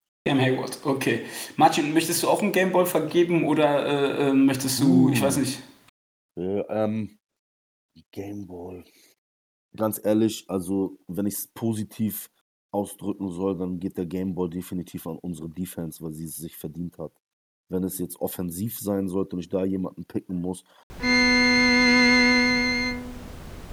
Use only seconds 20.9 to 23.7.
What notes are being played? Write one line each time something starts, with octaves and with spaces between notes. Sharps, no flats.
B3 C7